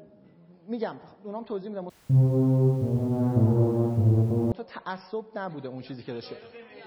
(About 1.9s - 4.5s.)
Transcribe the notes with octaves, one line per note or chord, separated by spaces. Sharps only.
C3
A#2
B2
A2
A#2
G#2
A2
A#2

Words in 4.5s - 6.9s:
تو تعصب نبوده اون چیزی که داشته.